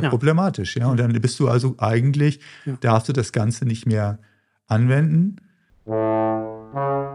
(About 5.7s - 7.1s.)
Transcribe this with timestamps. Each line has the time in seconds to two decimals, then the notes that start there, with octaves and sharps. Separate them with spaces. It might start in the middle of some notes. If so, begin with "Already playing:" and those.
5.88 A2
6.75 C#3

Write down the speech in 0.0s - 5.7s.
ja, problematisch. Ja. Und dann bist du also eigentlich, ja. darfst du das Ganze nicht mehr anwenden.